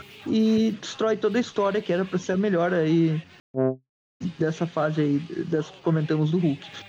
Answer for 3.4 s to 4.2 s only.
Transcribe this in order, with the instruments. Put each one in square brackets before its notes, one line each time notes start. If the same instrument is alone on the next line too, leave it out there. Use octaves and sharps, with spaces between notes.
[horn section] C3